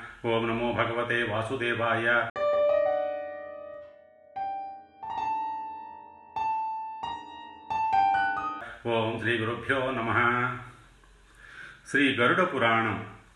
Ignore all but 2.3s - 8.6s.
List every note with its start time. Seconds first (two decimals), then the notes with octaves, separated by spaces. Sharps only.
2.36 D5
2.53 D5
2.69 D#5
2.86 F#5
4.36 G5
5.03 A5
5.10 A#5
5.18 A5
6.36 A5
7.03 A#5
7.70 A5
7.93 G5
8.14 F#6
8.37 D#6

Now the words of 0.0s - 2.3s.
ఓం నమో భగవతే వాసుదేవాయ